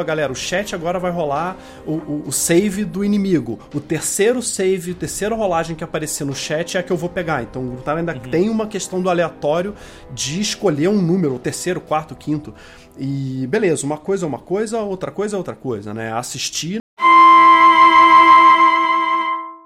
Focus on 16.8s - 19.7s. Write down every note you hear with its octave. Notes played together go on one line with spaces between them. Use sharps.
E4 C6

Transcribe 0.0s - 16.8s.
galera, o chat agora vai rolar o, o- o save do inimigo. O terceiro save, a terceira rolagem que aparecer no chat é a que eu vou pegar. Então o Gruntar ainda tem uma questão do aleatório de escolher um número, o terceiro, quarto, quinto. E beleza, uma coisa é uma coisa, outra coisa é outra coisa, né? Assistir